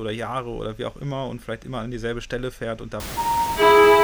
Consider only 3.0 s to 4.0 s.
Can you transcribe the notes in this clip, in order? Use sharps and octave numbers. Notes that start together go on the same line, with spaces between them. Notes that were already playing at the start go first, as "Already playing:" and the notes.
A#5
E4 G#4